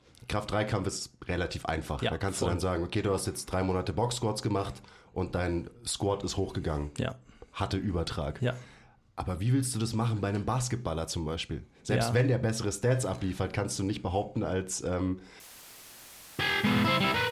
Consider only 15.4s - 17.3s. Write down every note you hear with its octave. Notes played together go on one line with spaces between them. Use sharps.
G4 G#5
G#3 B3
E4 C5
G3 E4
A#4 B4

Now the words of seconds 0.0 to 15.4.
Kraft-3-Kampf ist relativ einfach. Ja, da kannst voll. du dann sagen, okay, du hast jetzt drei Monate Box-Squats gemacht und dein Squat ist hochgegangen. Ja. Hatte Übertrag. Ja. Aber wie willst du das machen bei einem Basketballer zum Beispiel? Selbst Ja. wenn der bessere Stats abliefert, kannst du nicht behaupten als, ähm,